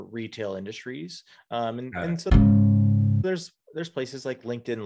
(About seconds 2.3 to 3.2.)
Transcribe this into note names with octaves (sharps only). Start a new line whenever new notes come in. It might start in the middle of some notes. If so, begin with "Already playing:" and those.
G#2 C#3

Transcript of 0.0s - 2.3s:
retail industries, um, and, and so